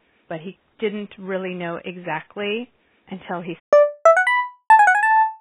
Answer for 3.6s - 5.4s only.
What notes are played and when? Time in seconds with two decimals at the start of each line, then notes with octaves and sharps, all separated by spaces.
3.73 D5
4.05 E5
4.17 F#5
4.27 B5
4.70 A5
4.79 G#5
4.87 F#5
4.95 G#5
5.03 A5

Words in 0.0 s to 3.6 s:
but he didn't really know exactly until he